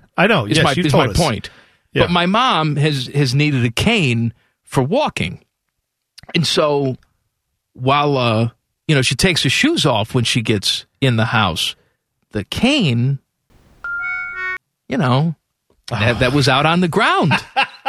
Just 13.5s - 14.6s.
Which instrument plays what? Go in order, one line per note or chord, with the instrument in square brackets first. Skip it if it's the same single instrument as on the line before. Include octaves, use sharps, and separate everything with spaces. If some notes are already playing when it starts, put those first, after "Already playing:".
[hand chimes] F6
[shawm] F#5
F#4